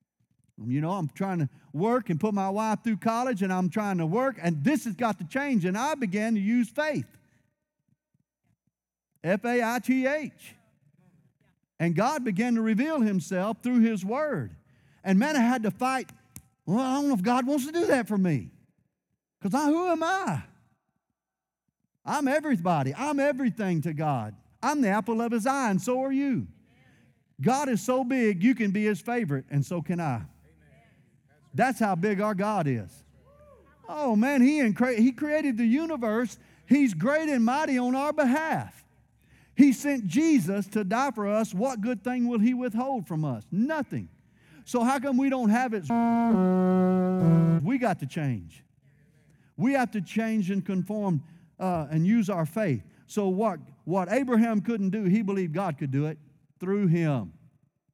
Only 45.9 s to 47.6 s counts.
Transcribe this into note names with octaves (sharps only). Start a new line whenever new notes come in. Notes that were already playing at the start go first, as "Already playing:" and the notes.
Already playing: A#3
F#3
E3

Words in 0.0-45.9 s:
You know, I'm trying to work and put my wife through college, and I'm trying to work, and this has got to change. And I began to use faith F A I T H. And God began to reveal Himself through His Word. And man, I had to fight well, I don't know if God wants to do that for me. Because who am I? I'm everybody. I'm everything to God. I'm the apple of his eye, and so are you. God is so big, you can be his favorite, and so can I. That's how big our God is. Oh man, he, incre- he created the universe. He's great and mighty on our behalf. He sent Jesus to die for us. What good thing will he withhold from us? Nothing. So, how come we don't have it?